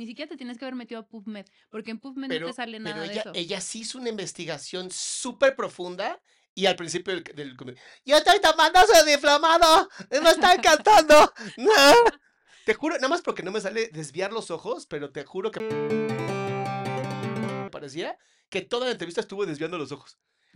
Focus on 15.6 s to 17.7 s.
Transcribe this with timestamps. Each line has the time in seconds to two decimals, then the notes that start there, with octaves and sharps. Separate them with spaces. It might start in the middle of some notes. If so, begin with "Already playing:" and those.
Already playing: A3 A4
15.70 D3
15.90 A3
16.09 C3 G4
16.18 E4
16.28 G3 G4
16.47 C3
16.65 G3
16.85 C3 G4
16.97 C4
17.04 G3
17.10 D4
17.23 C3 A3
17.36 A3
17.43 G3
17.48 C4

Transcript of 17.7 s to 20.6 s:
parecía que toda la entrevista estuvo desviando los ojos.